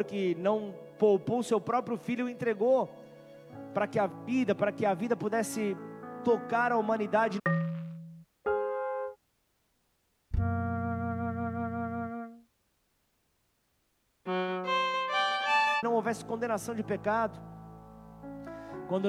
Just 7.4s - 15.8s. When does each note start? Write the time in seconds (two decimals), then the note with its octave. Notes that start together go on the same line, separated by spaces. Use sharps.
7.46 E3
8.46 G#4 C5 F6
10.34 F#2 B2 A#3
14.26 F#3
14.65 C5
15.09 D5 G5
15.43 D5 A5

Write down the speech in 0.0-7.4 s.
que não poupou o seu próprio filho e entregou para que a vida, para que a vida pudesse tocar a humanidade,